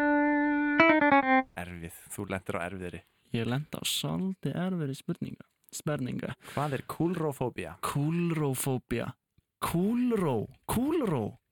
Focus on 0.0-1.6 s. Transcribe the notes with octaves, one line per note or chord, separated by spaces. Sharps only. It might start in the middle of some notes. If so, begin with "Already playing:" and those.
Already playing: D4
E4
D#4
D4
C#4
C4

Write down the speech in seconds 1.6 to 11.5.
erfið, þú lendir á erfiðri Ég lenda á svolítið erfiri spurninga. Sperninga. Hvað er kúlrofóbía? Kúlrófóbía. Kúlró. Kúlró.